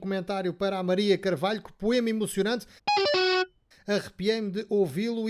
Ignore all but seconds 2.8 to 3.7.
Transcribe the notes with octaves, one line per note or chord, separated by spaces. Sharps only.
G#5
G4
D5
F#4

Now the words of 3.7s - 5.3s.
arrepiei-me de ouvi-lo